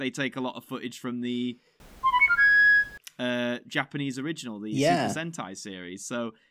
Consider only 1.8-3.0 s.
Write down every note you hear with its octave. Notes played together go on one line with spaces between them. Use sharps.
C6
B5
C#7
F6
G#6